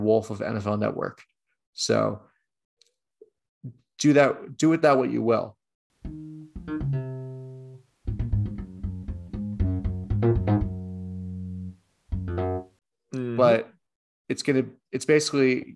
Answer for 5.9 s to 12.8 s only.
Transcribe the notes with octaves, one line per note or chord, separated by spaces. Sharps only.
D#3
F3
D#3
C#3
C3
G#2
A#2
G#2
G#2
F#2
F#2
F2
G#2
F#2
F#2
G#2
A#2
F#2
G#2
F#2
F#2
F2
F#2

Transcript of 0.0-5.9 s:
Wolfe of NFL Network. So do that, do with that what you will.